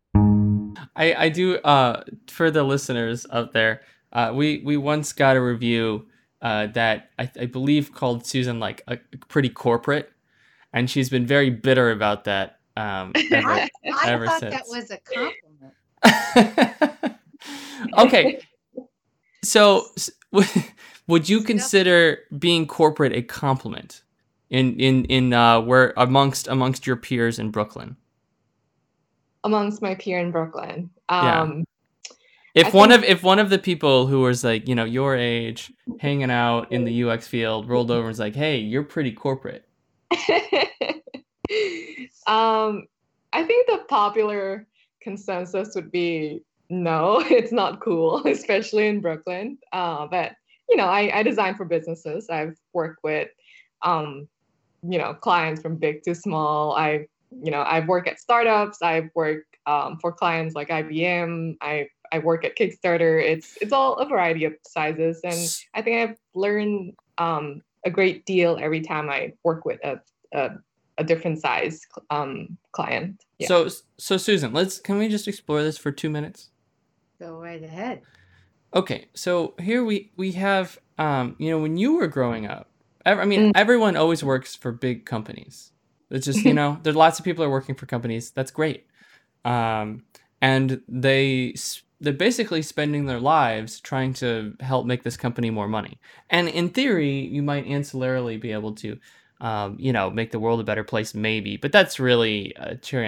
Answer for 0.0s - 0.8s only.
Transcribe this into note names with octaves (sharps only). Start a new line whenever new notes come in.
G#2